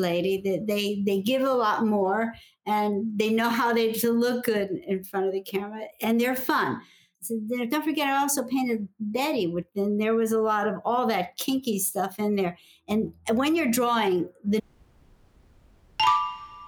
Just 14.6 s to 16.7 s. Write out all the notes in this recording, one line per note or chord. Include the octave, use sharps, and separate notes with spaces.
A5 B5 D6